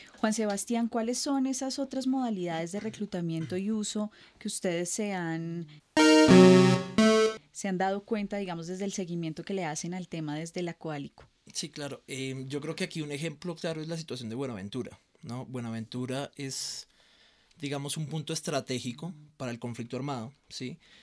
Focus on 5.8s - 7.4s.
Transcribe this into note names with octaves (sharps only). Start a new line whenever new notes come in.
D#4 A#4
C3 F#3
A3